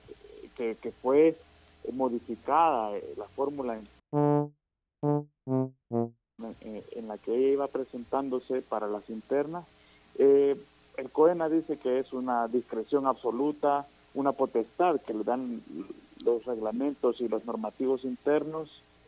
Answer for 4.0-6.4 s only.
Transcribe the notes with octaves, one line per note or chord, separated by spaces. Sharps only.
D3
D3
C3
A#2